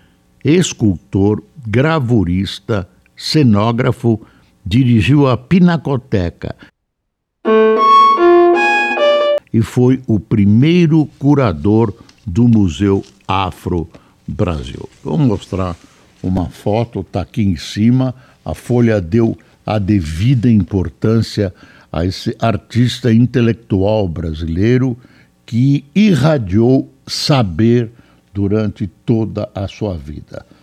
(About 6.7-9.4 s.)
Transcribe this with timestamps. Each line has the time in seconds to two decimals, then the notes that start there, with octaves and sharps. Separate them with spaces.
7.46 A3
7.78 C#6
8.19 F4
8.55 G#5
8.99 D5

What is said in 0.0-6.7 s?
Escultor, gravurista, cenógrafo, dirigiu a Pinacoteca